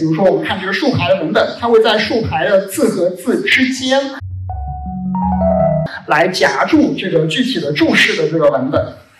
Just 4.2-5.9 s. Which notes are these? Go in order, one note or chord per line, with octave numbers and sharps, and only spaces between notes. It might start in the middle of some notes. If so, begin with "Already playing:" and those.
Already playing: F#2
F#2
C#2 F#5
C#3
F#3
F#3
A#5
D#2 G#5
F#5
D#2 E5
D#5
D#3 E5